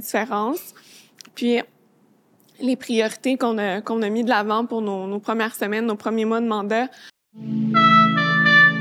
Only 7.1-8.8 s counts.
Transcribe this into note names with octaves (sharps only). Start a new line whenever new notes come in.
C#3 E3 A3
E5
D5
D5